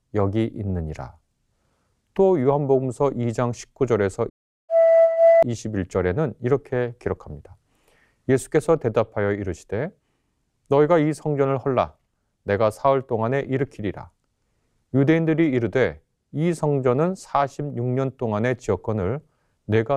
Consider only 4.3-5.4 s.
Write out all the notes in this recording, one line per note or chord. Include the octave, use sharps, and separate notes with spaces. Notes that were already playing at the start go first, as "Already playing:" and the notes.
E5
E5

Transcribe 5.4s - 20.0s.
21절에는 이렇게 기록합니다. 예수께서 대답하여 이르시되 너희가 이 성전을 헐라 내가 사흘 동안에 일으키리라. 유대인들이 이르되 이 성전은 46년 동안에 지었거늘 내가